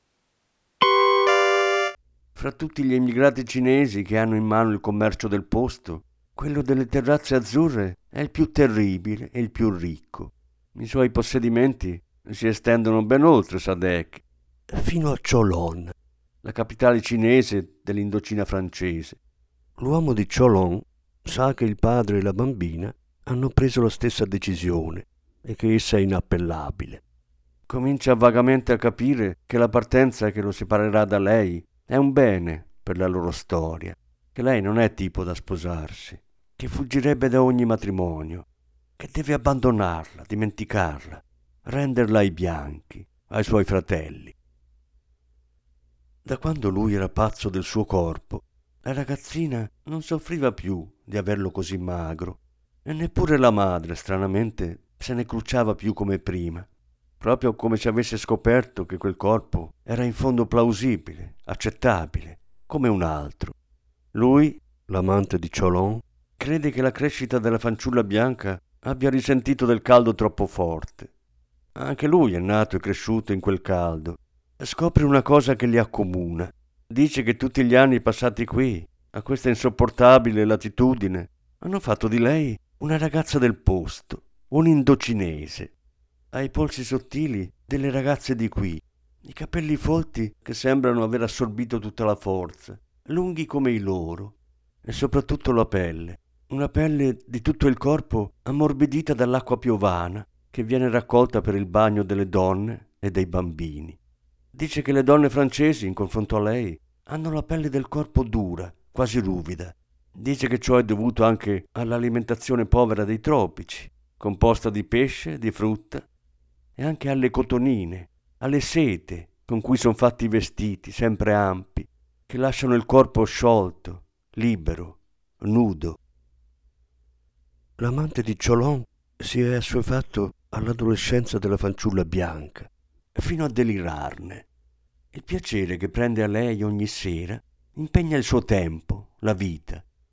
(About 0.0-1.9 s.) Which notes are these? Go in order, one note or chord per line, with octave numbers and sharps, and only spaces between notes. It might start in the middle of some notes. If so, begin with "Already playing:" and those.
G4 B4 C6 C#6
D5 F5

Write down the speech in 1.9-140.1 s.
Fra tutti gli emigrati cinesi che hanno in mano il commercio del posto, quello delle terrazze azzurre è il più terribile e il più ricco. I suoi possedimenti si estendono ben oltre Sadek fino a Cholon, la capitale cinese dell'Indocina francese. L'uomo di Cholon sa che il padre e la bambina hanno preso la stessa decisione e che essa è inappellabile. Comincia vagamente a capire che la partenza che lo separerà da lei è un bene per la loro storia, che lei non è tipo da sposarsi, che fuggirebbe da ogni matrimonio, che deve abbandonarla, dimenticarla, renderla ai bianchi, ai suoi fratelli. Da quando lui era pazzo del suo corpo, la ragazzina non soffriva più di averlo così magro e neppure la madre, stranamente, se ne crucciava più come prima, proprio come se avesse scoperto che quel corpo era in fondo plausibile, accettabile, come un altro. Lui, l'amante di Cholon, crede che la crescita della fanciulla bianca abbia risentito del caldo troppo forte. Anche lui è nato e cresciuto in quel caldo scopre una cosa che li accomuna. Dice che tutti gli anni passati qui, a questa insopportabile latitudine, hanno fatto di lei una ragazza del posto, un indocinese. Ha i polsi sottili delle ragazze di qui, i capelli folti che sembrano aver assorbito tutta la forza, lunghi come i loro, e soprattutto la pelle, una pelle di tutto il corpo ammorbidita dall'acqua piovana che viene raccolta per il bagno delle donne e dei bambini. Dice che le donne francesi, in confronto a lei, hanno la pelle del corpo dura, quasi ruvida. Dice che ciò è dovuto anche all'alimentazione povera dei tropici, composta di pesce, di frutta e anche alle cotonine, alle sete con cui sono fatti i vestiti, sempre ampi, che lasciano il corpo sciolto, libero, nudo. L'amante di Cholon si è assuefatto all'adolescenza della fanciulla bianca, fino a delirarne. Il piacere che prende a lei ogni sera impegna il suo tempo, la vita.